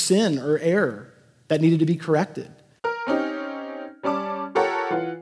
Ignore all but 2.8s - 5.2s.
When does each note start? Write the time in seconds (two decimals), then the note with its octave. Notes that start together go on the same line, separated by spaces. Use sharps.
2.84 A#4 F6
3.07 C4 C#4 D#4 G4
4.03 G3 C#4 D5 A5 D6
4.55 F4 G4 A4 A#4 C#5 F#5
4.90 E3 F4 F#5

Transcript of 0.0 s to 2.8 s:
sin or error that needed to be corrected.